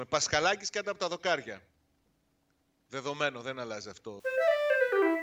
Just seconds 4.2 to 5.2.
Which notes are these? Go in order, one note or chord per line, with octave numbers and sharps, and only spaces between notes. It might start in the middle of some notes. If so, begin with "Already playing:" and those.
C5
E5
D5
C5
B4
G4
E4